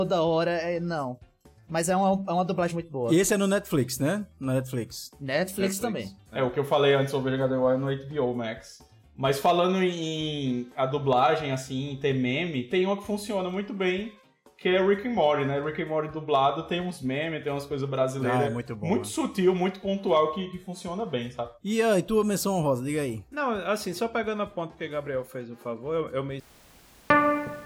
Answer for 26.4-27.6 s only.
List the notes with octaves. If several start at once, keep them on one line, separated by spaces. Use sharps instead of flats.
D4